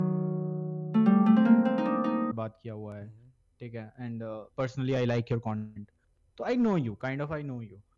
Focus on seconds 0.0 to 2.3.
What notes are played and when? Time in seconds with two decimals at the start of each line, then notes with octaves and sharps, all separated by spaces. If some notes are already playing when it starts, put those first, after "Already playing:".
Already playing: D#3 F#3
0.94 A3
1.06 G3
1.26 A3
1.36 C4
1.45 A#3
1.65 C4
1.78 D#4
1.85 D4
2.04 D#4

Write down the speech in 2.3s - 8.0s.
बात किया हुआ है ठीक है? And personally I like your content तो I know you kind of I know you